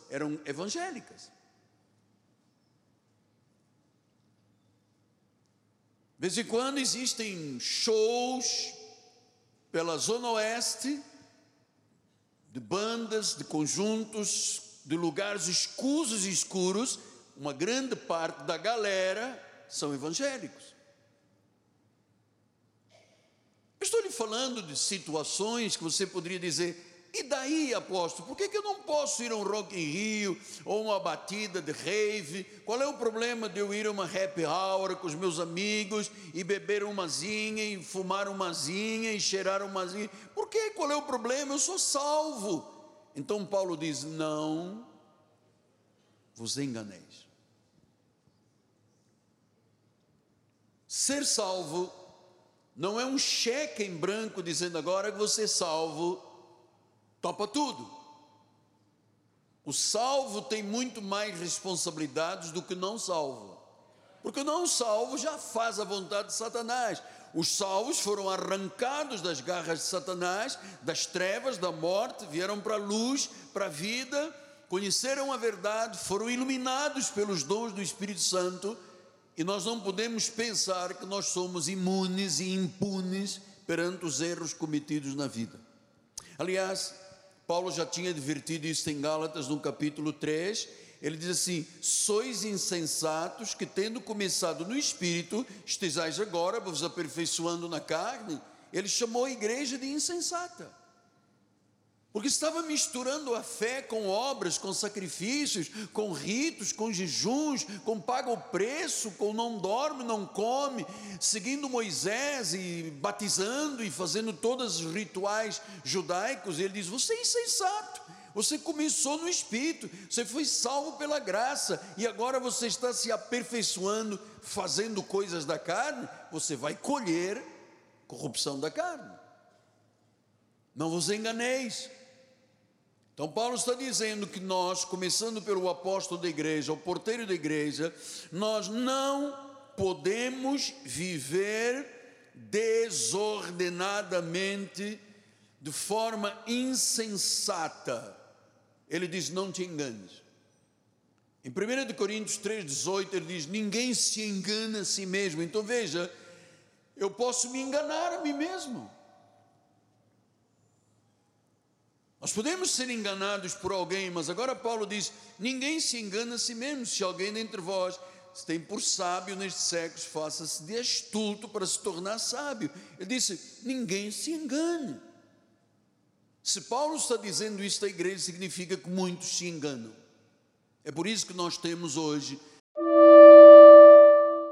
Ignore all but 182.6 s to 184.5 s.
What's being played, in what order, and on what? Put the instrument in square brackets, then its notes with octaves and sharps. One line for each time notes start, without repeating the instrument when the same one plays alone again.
[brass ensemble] E4 D5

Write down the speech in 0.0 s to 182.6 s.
eram evangélicas. De vez em quando existem shows pela Zona Oeste de bandas, de conjuntos, de lugares escusos e escuros, uma grande parte da galera são evangélicos. estou lhe falando de situações que você poderia dizer, e daí, apóstolo, por que, que eu não posso ir a um Rock in Rio ou uma batida de rave? Qual é o problema de eu ir a uma happy hour com os meus amigos e beber uma zinha e fumar uma zinha e cheirar uma zinha? Por que? Qual é o problema? Eu sou salvo. Então Paulo diz: Não vos enganeis. Ser salvo não é um cheque em branco dizendo agora que você é salvo topa tudo. O salvo tem muito mais responsabilidades do que não salvo. Porque o não salvo já faz a vontade de Satanás. Os salvos foram arrancados das garras de Satanás, das trevas, da morte, vieram para a luz, para a vida, conheceram a verdade, foram iluminados pelos dons do Espírito Santo. E nós não podemos pensar que nós somos imunes e impunes perante os erros cometidos na vida. Aliás, Paulo já tinha advertido isso em Gálatas no capítulo 3. Ele diz assim: Sois insensatos que, tendo começado no espírito, estejais agora vos aperfeiçoando na carne. Ele chamou a igreja de insensata. Porque estava misturando a fé com obras, com sacrifícios, com ritos, com jejuns, com paga o preço, com não dorme, não come, seguindo Moisés e batizando e fazendo todos os rituais judaicos. Ele diz: Você é insensato, você começou no Espírito, você foi salvo pela graça e agora você está se aperfeiçoando, fazendo coisas da carne, você vai colher corrupção da carne. Não vos enganeis. Então, Paulo está dizendo que nós, começando pelo apóstolo da igreja, o porteiro da igreja, nós não podemos viver desordenadamente, de forma insensata. Ele diz: não te enganes. Em 1 Coríntios 3,18 ele diz: ninguém se engana a si mesmo. Então veja, eu posso me enganar a mim mesmo. Nós podemos ser enganados por alguém, mas agora Paulo diz: ninguém se engana a si mesmo. Se alguém dentre vós se tem por sábio neste século, faça-se de astuto para se tornar sábio. Ele disse: ninguém se engane. Se Paulo está dizendo isso à igreja, significa que muitos se enganam. É por isso que nós temos hoje